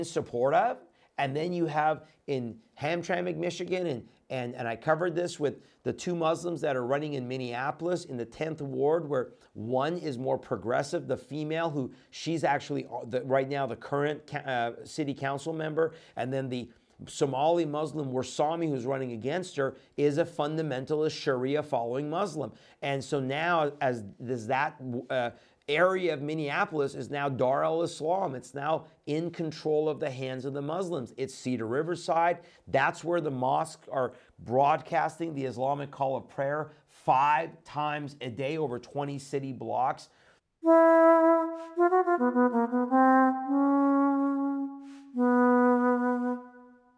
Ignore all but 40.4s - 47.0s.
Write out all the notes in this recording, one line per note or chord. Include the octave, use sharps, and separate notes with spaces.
E4
F4
F#4
F4
B3
B3
A#3
B3
C4
C#4
B3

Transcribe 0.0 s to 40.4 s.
support of. And then you have in Hamtramck, Michigan, and, And, and I covered this with the two Muslims that are running in Minneapolis in the 10th ward, where one is more progressive, the female, who she's actually uh, the, right now the current uh, city council member, and then the Somali Muslim Warsame, who's running against her, is a fundamentalist Sharia following Muslim. And so now, as does that uh, area of Minneapolis is now Dar al Islam. It's now in control of the hands of the Muslims. It's Cedar Riverside. That's where the mosques are broadcasting the Islamic call of prayer five times a day over 20 city blocks.